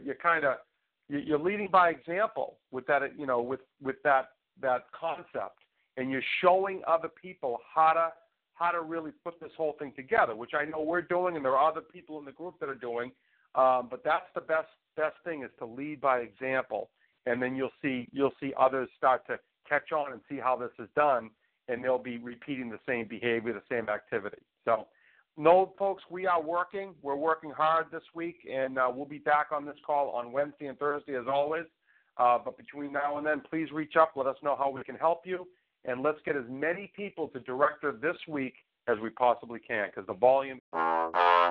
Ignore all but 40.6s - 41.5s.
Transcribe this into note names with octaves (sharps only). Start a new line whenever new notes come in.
E2
F2